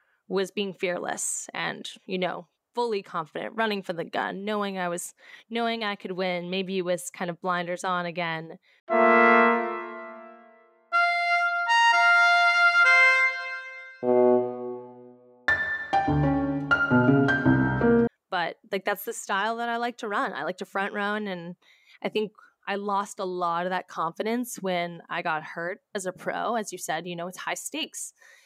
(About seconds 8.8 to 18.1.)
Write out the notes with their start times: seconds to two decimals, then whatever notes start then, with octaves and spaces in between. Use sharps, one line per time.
8.91 A3 A#3 F4 E5
10.93 F5
11.68 A#5
11.93 F5
12.85 C5
14.03 B2
15.48 A6
15.93 G5
16.07 D2
16.23 C#4
16.71 F6
16.91 B2
17.08 C#3
17.28 G6
17.45 C2
17.81 A#3